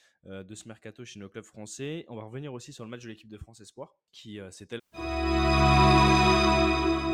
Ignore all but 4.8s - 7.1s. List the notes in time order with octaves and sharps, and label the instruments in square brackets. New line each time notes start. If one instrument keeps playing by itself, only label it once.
[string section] C#2 E4 F#4 D#6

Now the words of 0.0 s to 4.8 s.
de ce mercato chez nos clubs français. On va revenir aussi sur le match de l'équipe de France Espoir, qui s'est elle